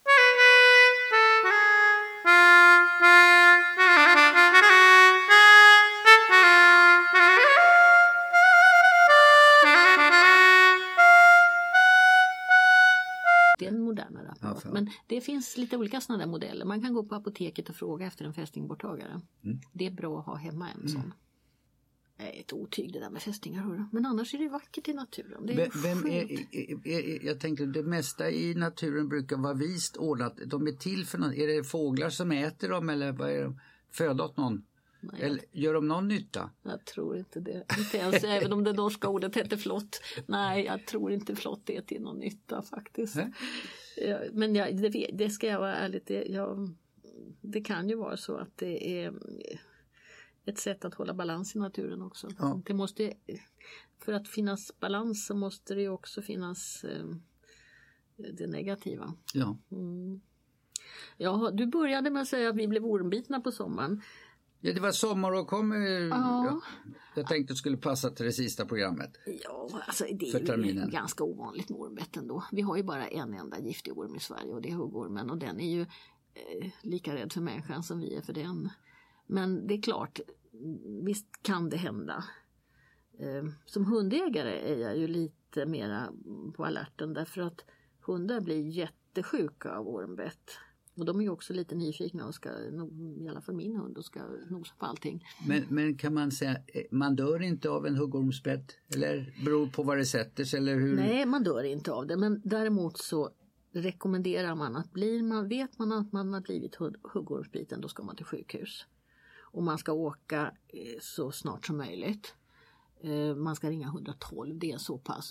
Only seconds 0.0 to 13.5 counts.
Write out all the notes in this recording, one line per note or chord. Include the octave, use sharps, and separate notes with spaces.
C#5
B4
B4
A4
F#4
G#4
F4
F4
F#4
F4
D4
F4
D4
F4
F#4
G#4
F#4
G#4
A4
F#4
F4
F#4
F4
F#4
B4
D5
C#5
F5
F5
F#5
F5
F#5
F5
F#5
F5
D5
D4
F4
F#4
D4
F4
F#4
F5
F#5
F#5
F5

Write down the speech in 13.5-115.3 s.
Det är en modernare apparat. Ja, Men det finns lite olika sådana där modeller. Man kan gå på apoteket och fråga efter en fästingborttagare. Mm. Det är bra att ha hemma en sån. Mm. Ett otyg det där med fästingar. Hörru. Men annars är det vackert i naturen. Det är Vem är, är, är, jag tänkte det mesta i naturen brukar vara vist ordnat. De är till för något. Är det fåglar som äter dem eller vad är de? Föda åt någon? Nej, Eller gör de någon nytta? Jag tror inte det. Inte ens även om det norska ordet heter flott. Nej, jag tror inte flott är till någon nytta faktiskt. Men jag, det, det, ska jag vara ärlig det, jag, det kan ju vara så att det är ett sätt att hålla balans i naturen också. Ja. Det måste, för att finnas balans så måste det också finnas eh, det negativa. Ja. Mm. Ja, du började med att säga att vi blev ormbitna på sommaren. Ja, det var sommar och kom. Ja. Ja, jag tänkte att det skulle passa till det sista programmet. Ja, alltså det är ju ganska ovanligt med ormbett ändå. Vi har ju bara en enda giftig orm i Sverige och det är huggormen och den är ju eh, lika rädd för människan som vi är för den. Men det är klart, visst kan det hända. Eh, som hundägare är jag ju lite mera på alerten därför att hundar blir jättesjuka av ormbett. Och de är ju också lite nyfikna och ska, i alla fall min hund, och ska nosa på allting. Men, men kan man säga, man dör inte av en huggormsbett? Eller beror på var det sätter sig eller hur? Nej, man dör inte av det. Men däremot så rekommenderar man att blir man, vet man att man har blivit huggormsbiten då ska man till sjukhus. Och man ska åka eh, så snart som möjligt. Eh, man ska ringa 112, det är så pass.